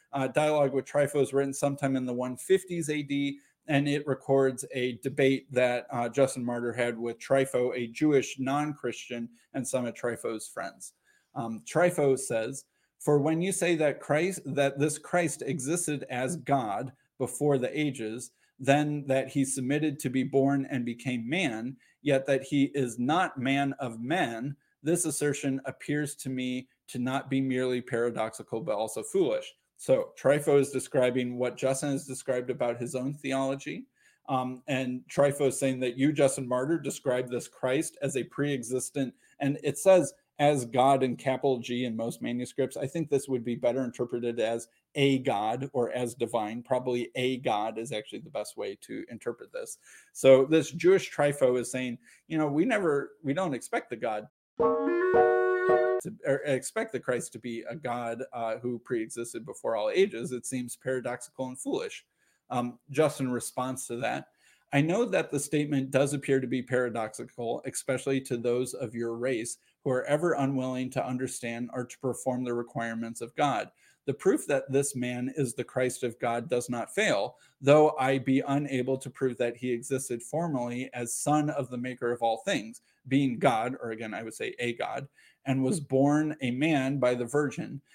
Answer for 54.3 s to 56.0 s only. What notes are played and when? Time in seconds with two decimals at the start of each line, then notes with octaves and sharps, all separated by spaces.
54.60 C4 A#4 D#5 A5 C#6
54.74 C#4
54.87 F4
55.01 F#4
55.14 A#4 D#5 F#5
55.69 A#4 D#5 F#5